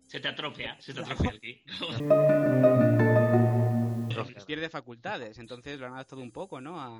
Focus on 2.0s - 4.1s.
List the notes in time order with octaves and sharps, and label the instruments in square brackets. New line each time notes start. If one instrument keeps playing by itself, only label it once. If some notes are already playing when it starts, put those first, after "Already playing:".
Already playing: [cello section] D3
[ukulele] D#5
D4
[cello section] C3 [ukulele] D4
[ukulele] D#5
[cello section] A#2 [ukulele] D4
[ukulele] A4
D#5
F#4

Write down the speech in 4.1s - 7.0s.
pierde facultades, entonces lo han adaptado un poco, ¿no?